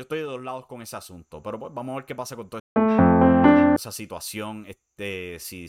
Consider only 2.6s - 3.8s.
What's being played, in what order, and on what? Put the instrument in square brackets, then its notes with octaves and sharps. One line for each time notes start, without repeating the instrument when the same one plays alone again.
[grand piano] A3
F2
C4
D4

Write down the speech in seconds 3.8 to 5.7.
esa situación. Este, si,